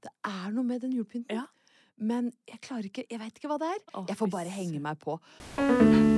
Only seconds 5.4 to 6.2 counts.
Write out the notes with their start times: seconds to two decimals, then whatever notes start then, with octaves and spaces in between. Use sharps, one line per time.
5.58 C#4
5.69 B3
5.80 D2 A3